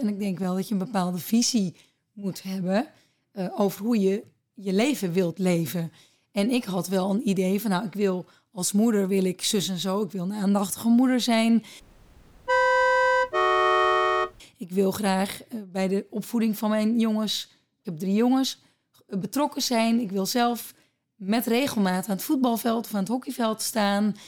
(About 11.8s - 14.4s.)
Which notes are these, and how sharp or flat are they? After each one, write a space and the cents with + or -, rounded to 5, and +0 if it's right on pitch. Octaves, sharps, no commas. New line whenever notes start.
C5 -25 B5 +0
F#4 +0 A4 +15 D#5 +0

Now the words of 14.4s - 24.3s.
Ik wil graag uh, bij de opvoeding van mijn jongens, ik heb drie jongens, betrokken zijn. Ik wil zelf met regelmaat aan het voetbalveld of aan het hockeyveld staan.